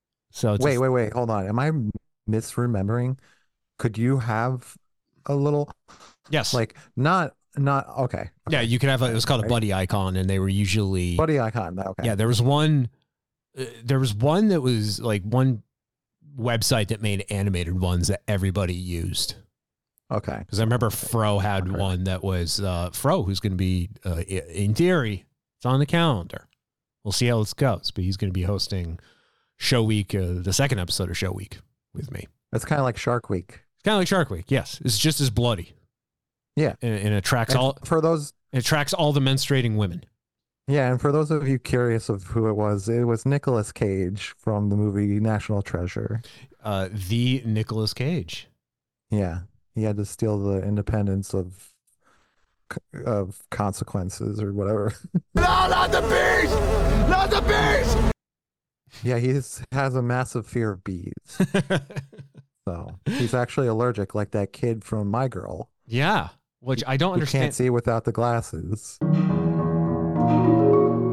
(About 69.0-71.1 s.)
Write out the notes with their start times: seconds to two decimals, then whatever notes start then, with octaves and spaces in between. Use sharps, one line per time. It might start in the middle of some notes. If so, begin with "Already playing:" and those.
69.01 D#3 F#3
69.29 E2
69.59 E2
69.87 E2
70.16 A#2 D#4
70.30 D#4
70.37 F#4
70.44 C#4 E4
70.59 G#4
70.73 A#2 F#4